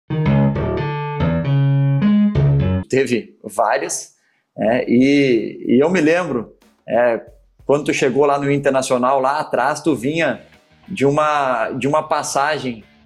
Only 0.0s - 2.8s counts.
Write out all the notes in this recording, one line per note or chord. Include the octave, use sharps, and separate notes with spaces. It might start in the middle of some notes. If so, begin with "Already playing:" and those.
D#3
C#2
D1
D3
E2
C#3
G#3
C#2
F#2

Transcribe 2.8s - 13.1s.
teve várias, é, e, e, eu me lembro, é, quando tu chegou lá no Internacional, lá atrás, tu vinha de uma, de uma passagem